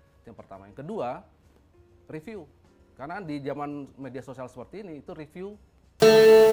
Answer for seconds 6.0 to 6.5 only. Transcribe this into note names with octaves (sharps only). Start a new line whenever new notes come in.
A3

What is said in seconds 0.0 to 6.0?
Itu yang pertama. Yang kedua, review. Karena di zaman media sosial seperti ini itu review